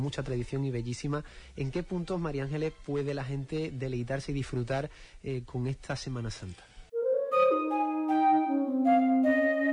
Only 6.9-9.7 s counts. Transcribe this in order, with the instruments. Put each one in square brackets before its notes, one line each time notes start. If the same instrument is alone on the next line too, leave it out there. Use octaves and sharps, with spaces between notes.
[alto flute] A#4
C5
C#5
[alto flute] C5 [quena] D#6
[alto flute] D#4
[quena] G#5
G5
[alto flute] C#4
C4
[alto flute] C4 [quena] F5
[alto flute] C#4 [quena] D#5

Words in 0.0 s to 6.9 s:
mucha tradición y bellísima. ¿En qué puntos, María Ángeles, puede la gente deleitarse y disfrutar eh, con esta Semana Santa?